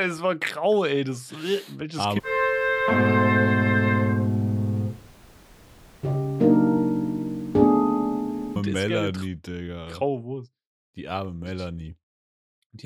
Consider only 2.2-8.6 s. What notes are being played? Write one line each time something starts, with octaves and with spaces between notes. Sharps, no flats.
A4 C5
G#2 B2 A3
C#3 G4 D#5
F#3 A#3 D4 D#4 A#4
A3 B3 C4 D4 G#4